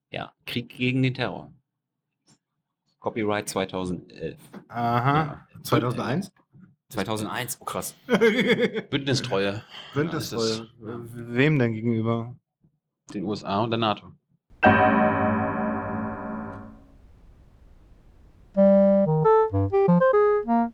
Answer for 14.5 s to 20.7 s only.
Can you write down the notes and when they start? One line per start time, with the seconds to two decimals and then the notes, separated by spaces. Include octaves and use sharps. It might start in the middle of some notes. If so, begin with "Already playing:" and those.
14.63 A1 G2 D#5 F#5 G6 E7
18.57 G3
19.06 D#3
19.25 A4
19.52 G2
19.72 G4
19.88 F3
20.01 C5
20.13 G#4
20.46 A#3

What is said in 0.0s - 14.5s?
Ja, Krieg gegen den Terror. Copyright 2011. Aha. 2001? 2001, oh krass. Bündnistreue Bündnistreue. Ja, Wem denn gegenüber? den USA und der NATO.